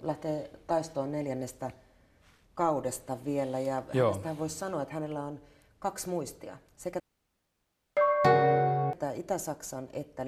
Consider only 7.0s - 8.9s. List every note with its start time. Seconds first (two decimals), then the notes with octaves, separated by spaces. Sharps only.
7.97 D5 C#6 G6 C7
8.24 C#3 F#4 A#4 G#5